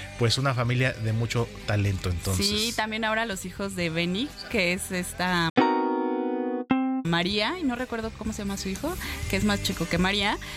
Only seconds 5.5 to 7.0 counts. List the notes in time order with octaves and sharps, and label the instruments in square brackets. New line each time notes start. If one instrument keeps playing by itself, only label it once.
[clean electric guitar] B3 C4 D#4 F#4 A#4 A#5
C4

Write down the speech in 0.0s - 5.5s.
pues una familia de mucho talento entonces. Sí, también ahora los hijos de Benny, que es esta